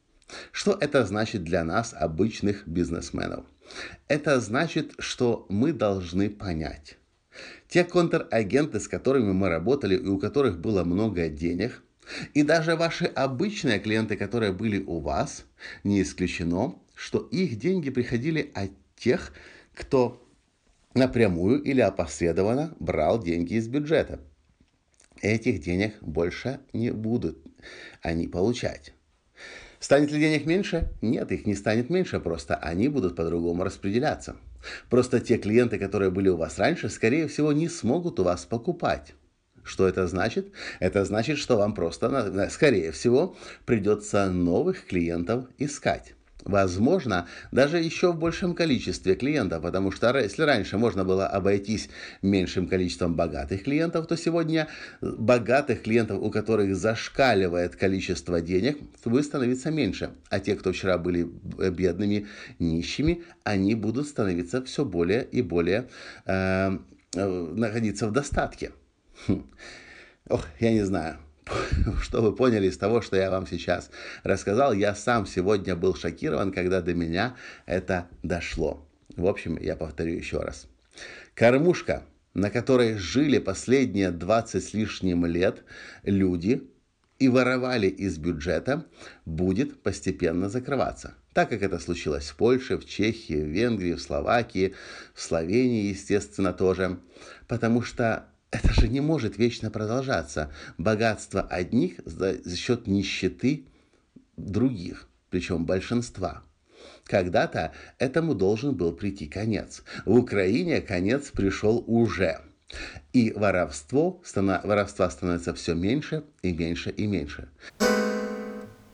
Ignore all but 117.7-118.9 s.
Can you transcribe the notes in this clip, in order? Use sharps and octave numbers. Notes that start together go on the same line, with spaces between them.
G#3 A3 B3 C4 G4 B4